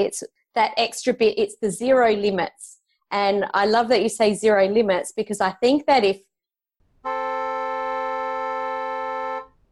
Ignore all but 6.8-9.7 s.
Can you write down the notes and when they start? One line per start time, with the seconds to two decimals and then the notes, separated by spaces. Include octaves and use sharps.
7.05 C4 A4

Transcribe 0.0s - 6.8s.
It's that extra bit, it's the zero limits. And I love that you say zero limits because I think that if,